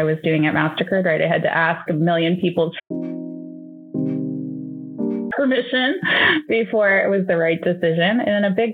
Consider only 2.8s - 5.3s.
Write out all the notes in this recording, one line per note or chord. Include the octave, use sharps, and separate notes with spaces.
F3 C4 D#4
C3 D#3 G3 C4 D#4
G3 A#3 D4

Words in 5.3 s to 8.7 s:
permission before it was the right decision. And in a big